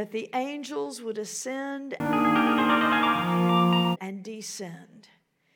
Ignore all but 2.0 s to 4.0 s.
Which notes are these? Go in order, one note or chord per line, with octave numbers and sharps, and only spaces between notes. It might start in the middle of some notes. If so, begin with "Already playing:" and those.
Already playing: D#3 A#3 D4
G#4
G#4
G4 A#4
G#4
G#4 C5
A#4 D5
C5 D#5
F5 G#5
A#5 D6
F3 A#3
A#5 D6
A#5